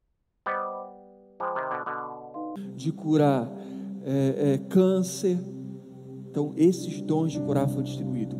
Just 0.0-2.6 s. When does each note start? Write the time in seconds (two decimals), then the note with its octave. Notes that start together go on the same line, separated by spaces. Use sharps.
0.46 G3 B3 C5 D#5 B5 D6
1.40 F3 G#3 C5 G5 B5 D6
1.56 C3 D#3
1.71 B2 D3
1.86 B2 D3
2.34 D#4 B4 F5 C6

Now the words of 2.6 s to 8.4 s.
de curar é, é, câncer. Então, esses dons de curar foram distribuídos.